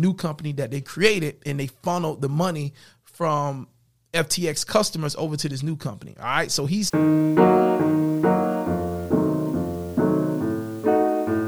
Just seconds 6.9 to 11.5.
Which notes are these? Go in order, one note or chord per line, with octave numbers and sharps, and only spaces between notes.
D#3
F#3 A#3 D#4 F#4
D#3
F#3 A#3 D#4 F#4
F2
C3 D#3 F#3 A3
F2
C3 D#3 F#3 A3
A2
A3 D#4 F#4
A2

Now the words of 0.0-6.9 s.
new company that they created, and they funneled the money from FTX customers over to this new company. All right. So he's